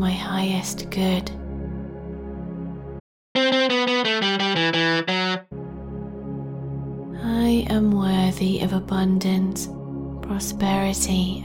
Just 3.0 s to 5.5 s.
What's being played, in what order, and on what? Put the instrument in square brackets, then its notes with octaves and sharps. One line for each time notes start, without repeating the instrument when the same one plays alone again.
[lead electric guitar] C4
C4
B3
B3
A3
G3
G3
E3
E3
F#3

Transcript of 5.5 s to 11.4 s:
I am worthy of abundance, prosperity,